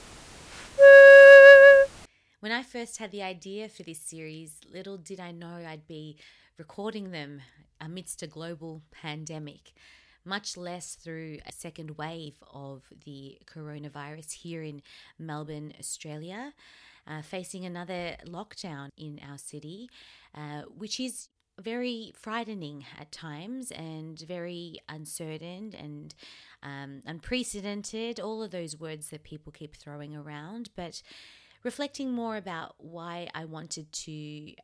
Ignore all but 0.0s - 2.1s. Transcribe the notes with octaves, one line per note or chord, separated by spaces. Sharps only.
C#5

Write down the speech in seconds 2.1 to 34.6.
When I first had the idea for this series, little did I know I'd be recording them amidst a global pandemic, much less through a second wave of the coronavirus here in Melbourne, Australia, uh, facing another lockdown in our city, uh, which is very frightening at times and very uncertain and um, unprecedented, all of those words that people keep throwing around. But reflecting more about why I wanted to